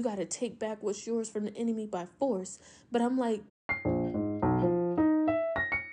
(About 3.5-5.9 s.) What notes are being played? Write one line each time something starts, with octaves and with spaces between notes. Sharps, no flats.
C7
A#1
G#2
B1
F3
D#4
E5
A#6
C#7